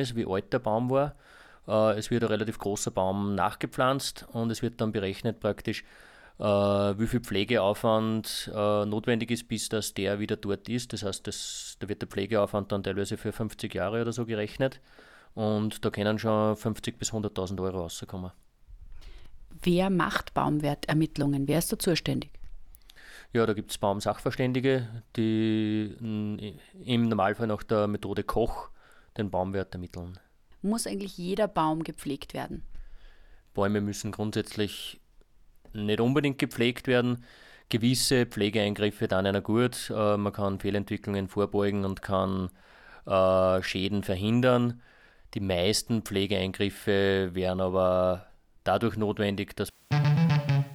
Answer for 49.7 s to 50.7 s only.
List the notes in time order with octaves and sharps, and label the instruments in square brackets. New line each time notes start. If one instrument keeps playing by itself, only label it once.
[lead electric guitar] D3
D3
E3
D3
C#3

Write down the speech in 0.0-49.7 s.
ist, wie alt der Baum war. Äh, es wird ein relativ großer Baum nachgepflanzt und es wird dann berechnet praktisch, äh, wie viel Pflegeaufwand äh, notwendig ist, bis dass der wieder dort ist. Das heißt, das, da wird der Pflegeaufwand dann teilweise für 50 Jahre oder so gerechnet. Und da können schon 50.000 bis 100.000 Euro rauskommen. Wer macht Baumwertermittlungen? Wer ist da zuständig? Ja, da gibt es Baumsachverständige, die im Normalfall nach der Methode Koch den Baumwert ermitteln. Muss eigentlich jeder Baum gepflegt werden? Bäume müssen grundsätzlich nicht unbedingt gepflegt werden. Gewisse Pflegeeingriffe dann einer gut. Äh, man kann Fehlentwicklungen vorbeugen und kann äh, Schäden verhindern. Die meisten Pflegeeingriffe wären aber dadurch notwendig, dass